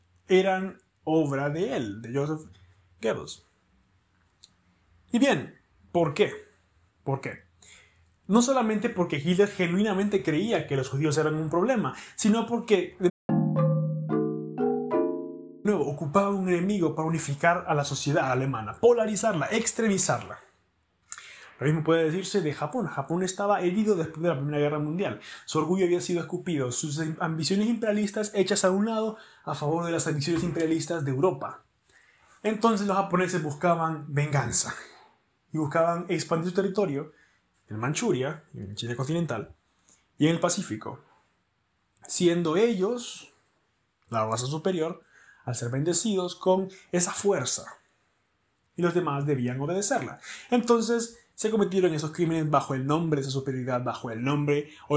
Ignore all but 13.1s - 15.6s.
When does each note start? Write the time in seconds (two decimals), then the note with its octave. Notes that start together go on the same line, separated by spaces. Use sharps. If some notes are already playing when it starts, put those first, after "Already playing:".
13.29 D#3 G3 A3 A#3 C#4 E4
13.56 D#3 C5 D6
14.09 A3 D#4 F#4 A4 D6
14.58 B3 G#4 A#4 G5
14.91 C#4 E4 F4 A4 D#5 B5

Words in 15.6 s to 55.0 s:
nuevo, ocupaba un enemigo para unificar a la sociedad alemana, polarizarla, extremizarla. Lo mismo puede decirse de Japón. Japón estaba herido después de la Primera Guerra Mundial. Su orgullo había sido escupido, sus ambiciones imperialistas hechas a un lado a favor de las ambiciones imperialistas de Europa. Entonces los japoneses buscaban venganza y buscaban expandir su territorio en Manchuria, en China continental, y en el Pacífico, siendo ellos, la raza superior, al ser bendecidos con esa fuerza. Y los demás debían obedecerla. Entonces se cometieron esos crímenes bajo el nombre de esa superioridad, bajo el nombre o